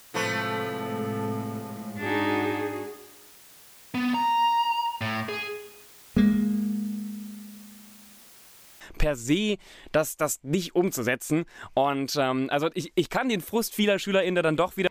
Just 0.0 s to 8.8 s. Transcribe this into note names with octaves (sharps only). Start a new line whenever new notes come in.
A2 C3 F3 G#3 A3 A4 B4
G#2 D4 D#4 F#4 G#4
B3
A#5
A2
G#4
G#3 A#3